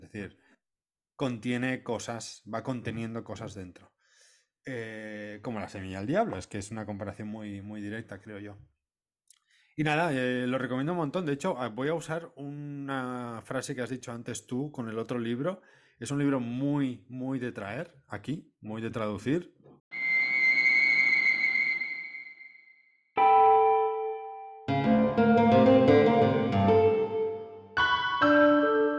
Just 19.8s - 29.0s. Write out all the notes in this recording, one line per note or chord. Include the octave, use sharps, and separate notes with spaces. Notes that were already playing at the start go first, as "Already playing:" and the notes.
C7 C#7
A4 G5 B5
C#3
D2
A#3
A#3
C3
C4
D3
A#3
C3
G2
A4
B5 C#6 F#6
D4 E6 G6
A4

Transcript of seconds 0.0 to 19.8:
Es decir, contiene cosas, va conteniendo cosas dentro. Eh, como la semilla del diablo, es que es una comparación muy, muy directa, creo yo. Y nada, eh, lo recomiendo un montón. De hecho, ah, voy a usar una frase que has dicho antes tú con el otro libro. Es un libro muy, muy de traer aquí, muy de traducir.